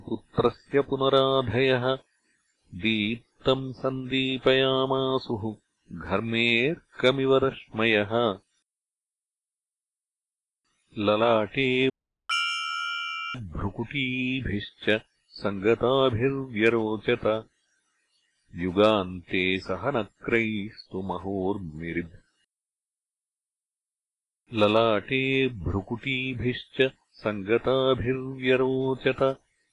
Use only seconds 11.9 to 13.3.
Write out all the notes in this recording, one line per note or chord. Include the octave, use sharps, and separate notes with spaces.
E6 F6 D7 F7 F#7